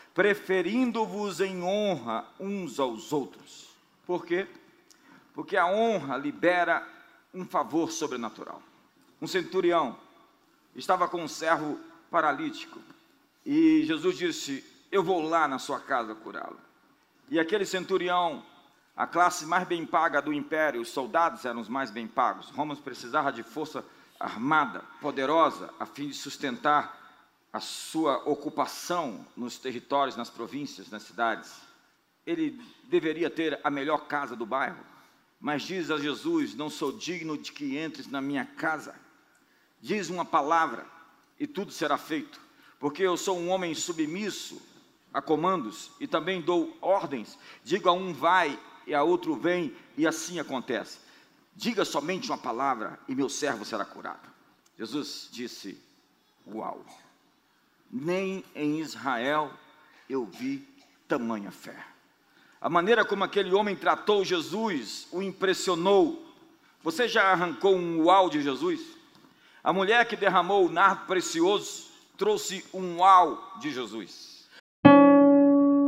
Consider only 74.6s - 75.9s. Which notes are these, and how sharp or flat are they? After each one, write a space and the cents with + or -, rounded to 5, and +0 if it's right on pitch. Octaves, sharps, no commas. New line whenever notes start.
C#4 +35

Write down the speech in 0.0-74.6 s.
preferindo-vos em honra uns aos outros. Por quê? Porque a honra libera um favor sobrenatural. Um centurião estava com um servo paralítico e Jesus disse: Eu vou lá na sua casa curá-lo. E aquele centurião, a classe mais bem paga do império, os soldados eram os mais bem pagos. Roma precisava de força armada, poderosa, a fim de sustentar a sua ocupação nos territórios, nas províncias, nas cidades. Ele deveria ter a melhor casa do bairro mas diz a Jesus: Não sou digno de que entres na minha casa. Diz uma palavra e tudo será feito, porque eu sou um homem submisso a comandos e também dou ordens. Digo a um vai e a outro vem, e assim acontece. Diga somente uma palavra e meu servo será curado. Jesus disse: Uau! Nem em Israel eu vi tamanha fé. A maneira como aquele homem tratou Jesus o impressionou. Você já arrancou um uau de Jesus? A mulher que derramou o nardo precioso trouxe um uau de Jesus.